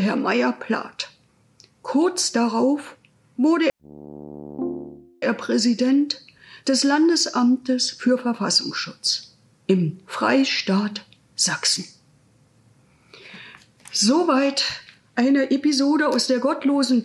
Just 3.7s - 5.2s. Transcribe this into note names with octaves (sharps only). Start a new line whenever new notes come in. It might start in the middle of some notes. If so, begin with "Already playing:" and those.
D2
C4 F4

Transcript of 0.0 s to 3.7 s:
Herr Meyer platt. Kurz darauf wurde